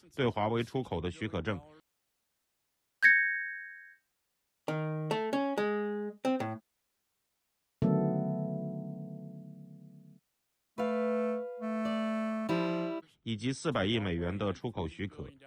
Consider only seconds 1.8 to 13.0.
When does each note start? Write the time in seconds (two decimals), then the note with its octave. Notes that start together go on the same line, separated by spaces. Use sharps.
3.03 G6 G#6 A#6 C#7
4.68 D#3
5.11 A3
5.33 C#4
5.58 G#3
6.25 C4
6.40 A2
7.82 D3 D#3 F#3 A3 B3 A4
10.78 A3 B4 F5
11.59 A3
11.85 D5
12.49 F3 G3 E4